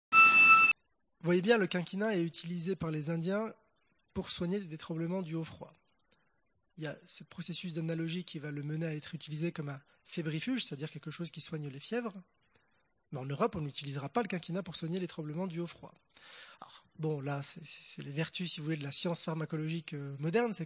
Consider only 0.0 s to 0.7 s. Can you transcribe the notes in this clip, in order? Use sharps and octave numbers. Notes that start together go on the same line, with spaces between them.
E6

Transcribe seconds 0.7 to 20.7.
vous voyez bien, le quinquina est utilisé par les Indiens pour soigner des tremblements dus au froid. Il y a ce processus d'analogie qui va le mener à être utilisé comme un fébrifuge, c'est-à-dire quelque chose qui soigne les fièvres. Mais en Europe, on n'utilisera pas le quinquina pour soigner les tremblements dus au froid. Bon, là, c'est les vertus, si vous voulez, de la science pharmacologique euh, moderne, c'est